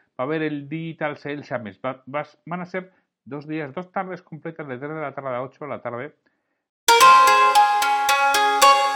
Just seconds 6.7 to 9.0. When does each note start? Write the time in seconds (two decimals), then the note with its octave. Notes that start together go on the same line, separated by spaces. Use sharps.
6.88 A#4
7.00 C#4 C5
7.27 G#4
7.55 G#4
7.82 C#4
8.09 C#4
8.34 G#4
8.62 G#4 C#5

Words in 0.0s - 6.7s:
va a haber el Digital Sales Summit. van a ser dos días, dos tardes completas de 3 de la tarde a 8 de la tarde